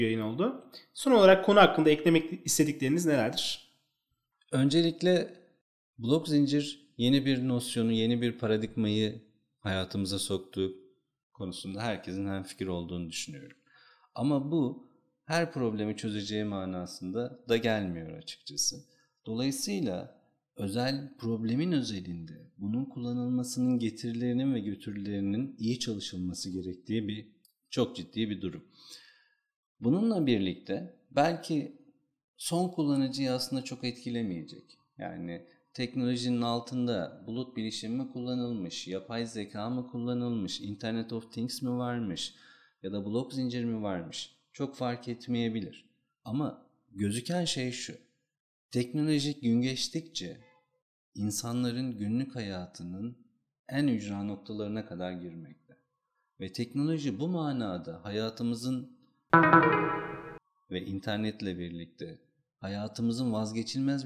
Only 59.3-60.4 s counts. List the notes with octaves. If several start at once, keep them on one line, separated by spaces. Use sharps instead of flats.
E3
D#4
E3
A#4
G#4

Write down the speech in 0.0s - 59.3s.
yayın oldu. Son olarak konu hakkında eklemek istedikleriniz nelerdir? Öncelikle blok zincir yeni bir nosyonu, yeni bir paradigmayı hayatımıza soktu konusunda herkesin hem fikir olduğunu düşünüyorum. Ama bu her problemi çözeceği manasında da gelmiyor açıkçası. Dolayısıyla özel problemin özelinde bunun kullanılmasının getirilerinin ve götürülerinin iyi çalışılması gerektiği bir çok ciddi bir durum. Bununla birlikte belki son kullanıcıyı aslında çok etkilemeyecek. Yani teknolojinin altında bulut bilişim mi kullanılmış, yapay zeka mı kullanılmış, Internet of Things mi varmış ya da blok zincir mi varmış çok fark etmeyebilir. Ama gözüken şey şu. Teknolojik gün geçtikçe insanların günlük hayatının en ücra noktalarına kadar girmekte. Ve teknoloji bu manada hayatımızın